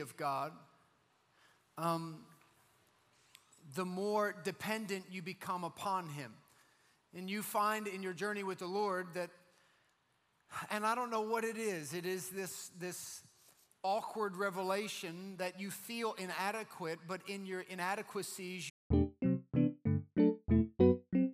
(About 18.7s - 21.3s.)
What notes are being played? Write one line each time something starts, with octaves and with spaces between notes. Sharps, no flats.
E2 B2 A3 D4 G4
C3 F#3 C4
C3 E3 B3 D4
G2 D3 A3
F#3 A3 D4 A4
E2 B2 A3 E4
F#2 F#3 B3 F#4 B4
F#3 C4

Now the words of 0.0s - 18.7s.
of God, um, the more dependent you become upon Him. And you find in your journey with the Lord that, and I don't know what it is, it is this, this awkward revelation that you feel inadequate, but in your inadequacies,